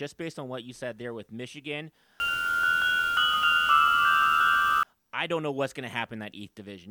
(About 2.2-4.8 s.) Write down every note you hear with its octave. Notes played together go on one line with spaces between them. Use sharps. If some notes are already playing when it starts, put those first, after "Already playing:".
Already playing: F6 F7
F#6
F#6
F#6
F#6
F#6
D#6 F#6 F#7
D#6
F6 F7
D#6
D6 E6 E7
D6
G6
D#6
F#6
F#6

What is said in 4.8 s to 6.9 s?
I don't know what's going to happen in that East Division.